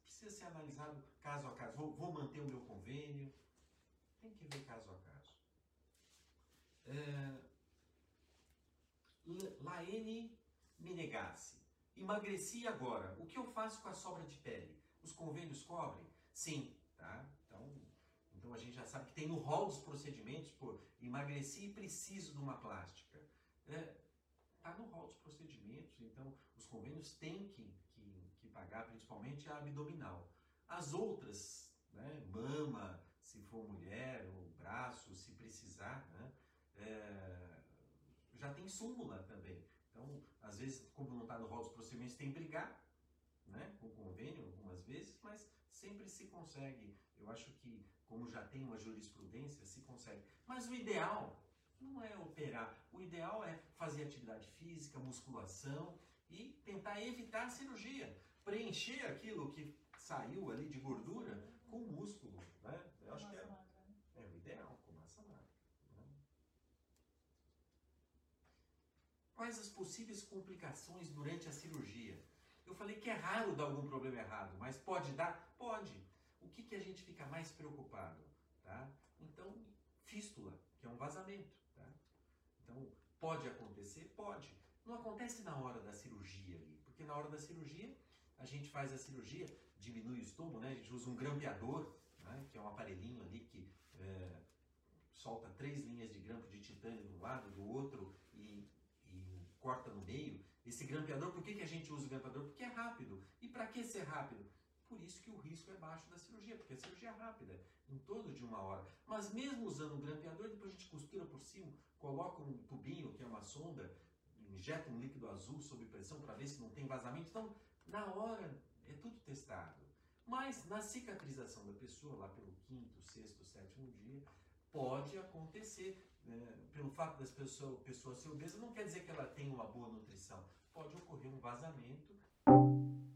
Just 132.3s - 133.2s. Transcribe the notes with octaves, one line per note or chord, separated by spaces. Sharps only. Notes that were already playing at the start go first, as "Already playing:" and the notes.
C3 C4 D4